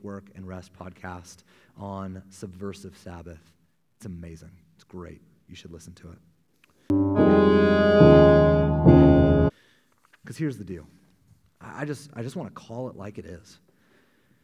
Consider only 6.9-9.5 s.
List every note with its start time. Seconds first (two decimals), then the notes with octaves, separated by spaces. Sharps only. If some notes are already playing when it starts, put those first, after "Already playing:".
Already playing: G2 G3 C#4
7.16 F2 D#3 G3 G#3
8.00 D#2 C#3 F3
8.84 F1 D#2 C#3 F3 G#3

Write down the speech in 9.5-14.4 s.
Because here's the deal I just, I just want to call it like it is.